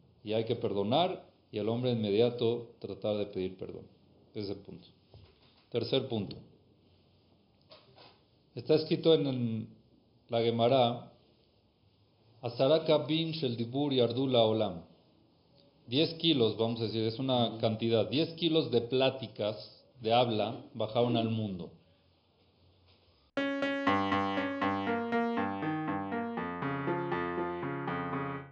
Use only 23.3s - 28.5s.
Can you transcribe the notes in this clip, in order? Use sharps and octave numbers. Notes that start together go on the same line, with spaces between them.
C#4
C#4
G2
G2
C#4
G2
A#3
A#3
G2
D#3
G2
A#3
F2
C#3
F3
F2
F3
C#3
F2
C#3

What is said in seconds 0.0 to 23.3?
y hay que perdonar. Y el hombre inmediato tratar de pedir perdón. Ese punto. Tercer punto. Está escrito en la Gemara, Azaraka bin shel dibur yardula olam. 10 kilos, vamos a decir, es una cantidad. 10 kilos de pláticas, de habla, bajaron al mundo.